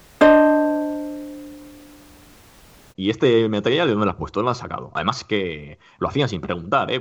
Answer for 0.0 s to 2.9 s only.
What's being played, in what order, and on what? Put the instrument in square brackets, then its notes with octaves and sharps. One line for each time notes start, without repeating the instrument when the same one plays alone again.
[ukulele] D4 C5 D#5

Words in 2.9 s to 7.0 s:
¿Y este material de dónde lo has puesto? ¿Dónde lo has sacado? Además que lo hacían sin preguntar, ¿eh?